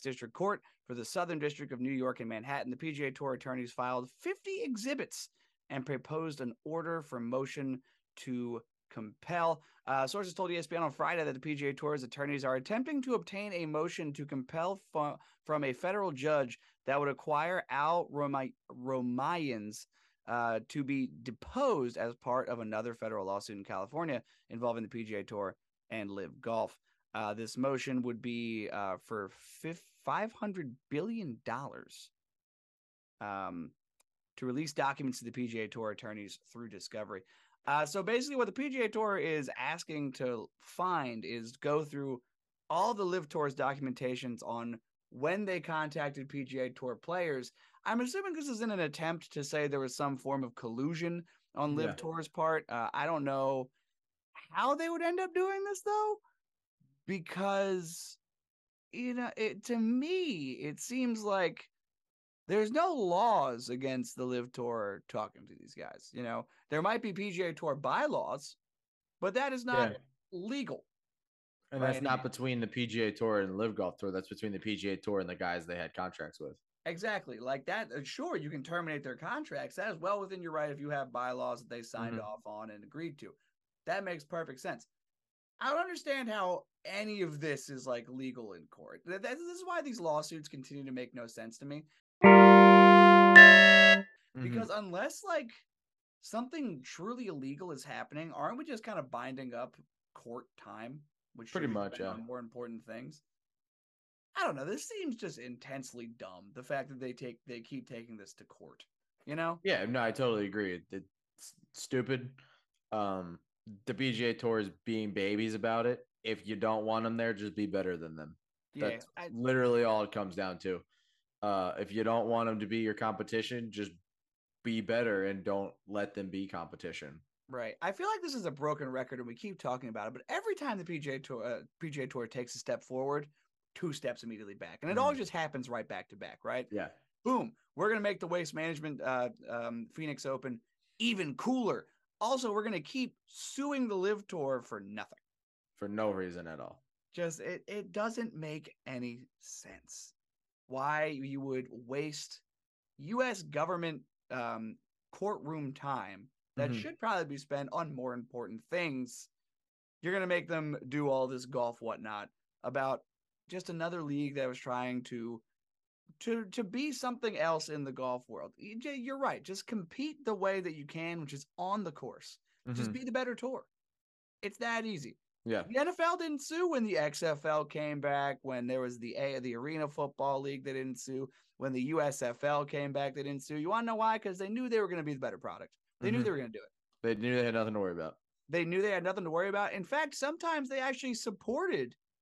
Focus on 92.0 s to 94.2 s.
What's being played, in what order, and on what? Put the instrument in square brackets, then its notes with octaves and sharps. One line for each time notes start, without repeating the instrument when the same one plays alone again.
[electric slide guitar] G3 A#4 [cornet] F4
[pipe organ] C#5 E5 [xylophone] A6